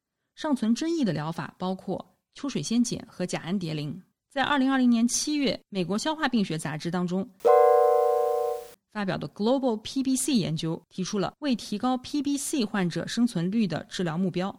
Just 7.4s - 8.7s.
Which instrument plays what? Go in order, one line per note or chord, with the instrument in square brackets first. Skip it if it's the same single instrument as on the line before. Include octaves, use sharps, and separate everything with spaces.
[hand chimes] A#4 B4 D5 F#5 C6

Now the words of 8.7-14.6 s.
发表的 Global PBC 研究提出了为提高 PBC 患者生存率的治疗目标。